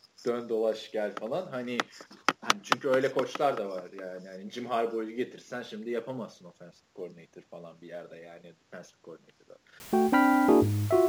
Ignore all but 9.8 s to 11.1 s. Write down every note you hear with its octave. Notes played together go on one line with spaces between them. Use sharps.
A3 F#4 G5
C4 D4 G5 B5 F6 B6
A#3 D4 E4 F#4 G#4 A#4
G#2
F4 F#4 E5